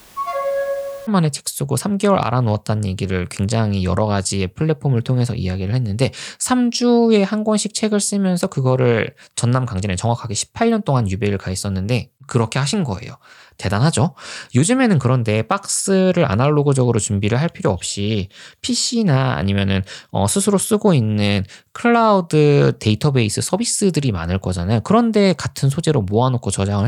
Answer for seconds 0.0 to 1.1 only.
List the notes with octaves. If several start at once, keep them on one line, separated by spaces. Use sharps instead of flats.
C#6
F5
C#5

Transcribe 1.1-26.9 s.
만에 책 쓰고 3개월 알아놓았다는 얘기를 굉장히 여러 가지의 플랫폼을 통해서 이야기를 했는데 3주에 한 권씩 책을 쓰면서 그거를 전남 강진에 정확하게 18년 동안 유배를 가 있었는데 그렇게 하신 거예요. 대단하죠? 요즘에는 그런데 박스를 아날로그적으로 준비를 할 필요 없이 PC나 아니면은 어, 스스로 쓰고 있는 클라우드 데이터베이스 서비스들이 많을 거잖아요. 그런데 같은 소재로 모아놓고 저장을